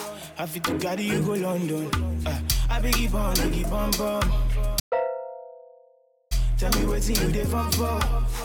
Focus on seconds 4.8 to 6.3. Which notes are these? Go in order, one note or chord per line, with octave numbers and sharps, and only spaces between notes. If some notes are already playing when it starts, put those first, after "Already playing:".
B4 C5 E5 F5 A#5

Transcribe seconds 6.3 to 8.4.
Tell me what's in you dey from for.